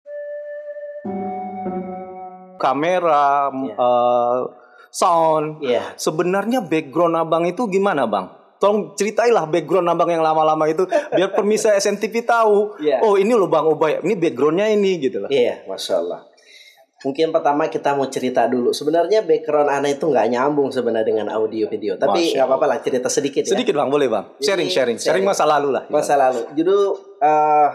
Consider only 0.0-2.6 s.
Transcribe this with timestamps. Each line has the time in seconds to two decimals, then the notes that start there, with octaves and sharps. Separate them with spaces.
0.06 D5
1.05 G#2 G3 F#5
1.66 F#3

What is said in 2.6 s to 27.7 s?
kamera, yeah. Uh, sound. Yeah. Sebenarnya background abang itu gimana bang? Tolong ceritailah background abang yang lama-lama itu biar permisa SNTV tahu. Yeah. Oh ini loh bang Ubay, ini backgroundnya ini gitu lah. Iya, yeah, masya Allah. Mungkin pertama kita mau cerita dulu. Sebenarnya background Ana itu nggak nyambung sebenarnya dengan audio video. Tapi nggak apa-apa lah cerita sedikit ya. Sedikit bang, boleh bang. Sharing, sharing, sharing, masa lalu lah. Masa lalu. Jadi uh,